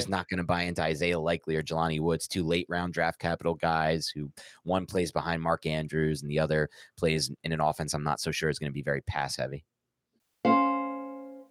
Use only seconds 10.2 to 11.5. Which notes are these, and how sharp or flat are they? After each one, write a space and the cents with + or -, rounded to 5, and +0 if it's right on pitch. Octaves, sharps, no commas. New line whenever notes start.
C#4 +0 C5 +0 F5 +0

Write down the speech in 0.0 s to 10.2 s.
just not going to buy into Isaiah Likely or Jelani Woods, two late round draft capital guys who one plays behind Mark Andrews and the other plays in an offense I'm not so sure is going to be very pass heavy.